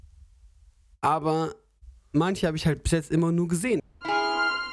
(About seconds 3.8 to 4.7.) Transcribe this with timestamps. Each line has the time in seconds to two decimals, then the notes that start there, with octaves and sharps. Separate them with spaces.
4.05 E4 G#4 C6 F6